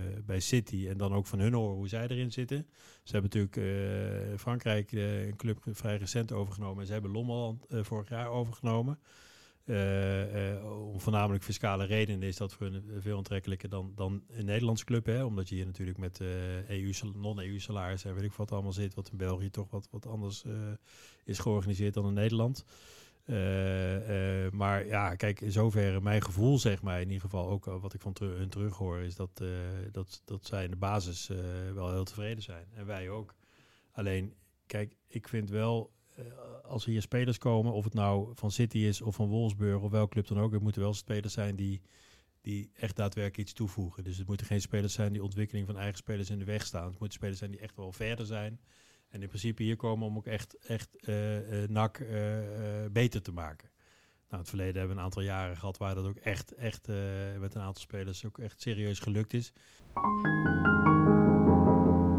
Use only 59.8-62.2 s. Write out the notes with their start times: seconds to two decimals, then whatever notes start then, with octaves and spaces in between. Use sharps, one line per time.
59.97 C#6
60.04 G#3 C6
60.24 D#3 G#6
60.45 F2 F#6
60.65 G#3 F6
60.85 D#3 C#6
61.06 G#3
61.26 F2
61.47 F2
61.67 F2
61.86 F2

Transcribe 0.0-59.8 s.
bij City. En dan ook van hun horen hoe zij erin zitten. Ze hebben natuurlijk Frankrijk een club vrij recent overgenomen. En ze hebben Lommel vorig jaar overgenomen. Om voornamelijk fiscale redenen is dat voor hun veel aantrekkelijker dan, dan een Nederlandse club. Hè? Omdat je hier natuurlijk met EU, non-EU salaris en weet ik wat allemaal zit. Wat in België toch wat, wat anders is georganiseerd dan in Nederland. Maar ja, kijk, in zoverre mijn gevoel zeg maar, in ieder geval ook wat ik van hun terug hoor, is dat, dat, dat zij in de basis wel heel tevreden zijn. En wij ook. Alleen, kijk, ik vind wel eh, als er hier spelers komen, of het nou van City is of van Wolfsburg of welke club dan ook, het moeten wel spelers zijn die, die echt daadwerkelijk iets toevoegen. Dus het moeten geen spelers zijn die ontwikkeling van eigen spelers in de weg staan. Het moeten spelers zijn die echt wel verder zijn. En in principe hier komen om ook echt, echt uh, uh, NAC beter te maken. Nou, in het verleden hebben we een aantal jaren gehad waar dat ook echt, echt met een aantal spelers ook echt serieus gelukt is.